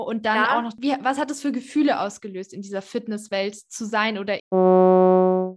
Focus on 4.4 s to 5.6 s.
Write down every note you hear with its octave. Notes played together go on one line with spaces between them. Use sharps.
F#3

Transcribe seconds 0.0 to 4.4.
Und dann ja. auch noch, wie, was hat es für Gefühle ausgelöst, in dieser Fitnesswelt zu sein oder